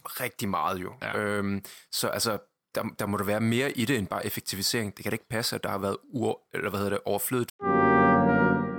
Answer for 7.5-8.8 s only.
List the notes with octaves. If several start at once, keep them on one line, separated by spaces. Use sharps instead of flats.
G1 F#2 F#3 A#3 G4
A#4